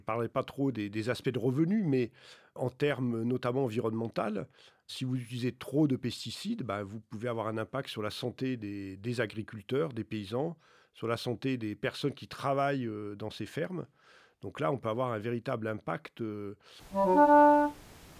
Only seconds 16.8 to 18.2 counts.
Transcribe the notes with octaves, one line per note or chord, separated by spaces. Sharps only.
G3
F#3
D4
D4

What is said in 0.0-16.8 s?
ne parlais pas trop des, aspects de revenus, mais en termes notamment environnemental, si vous utilisez trop de pesticides, bah, vous pouvez avoir un impact sur la santé des, agriculteurs, des paysans, sur la santé des personnes qui travaillent euh, dans ces fermes. Donc là, on peut avoir un véritable impact euh,